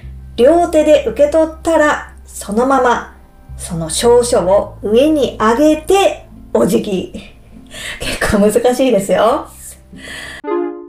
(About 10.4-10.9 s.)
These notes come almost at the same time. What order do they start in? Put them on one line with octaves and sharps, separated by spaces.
D4 G#4 F4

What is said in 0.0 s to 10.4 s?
両手で受け取ったら、そのまま、その証書を上に上げて、お辞儀。結構難しいですよ。